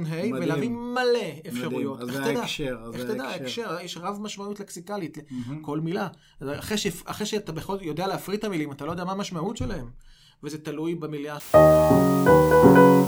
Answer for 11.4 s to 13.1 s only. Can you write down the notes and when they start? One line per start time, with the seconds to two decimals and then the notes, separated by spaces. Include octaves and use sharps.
11.54 D#2 D#5
11.90 C#3 F#3
12.26 D#2 B4
12.51 B4
12.63 C#3 F#3
12.75 B4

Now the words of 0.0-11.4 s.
מדהים. ולהביא מלא אפשרויות. אז איך זה? ההקשר, אז איך זה תדע? ההקשר. יש רב משמעות לקסיקלית מהמם. לכל מילה. אז אחרי, ש... אחרי שאתה בכל זאת יודע להפריד את המילים, אתה לא יודע מה המשמעות שלהם. וזה תלוי במילה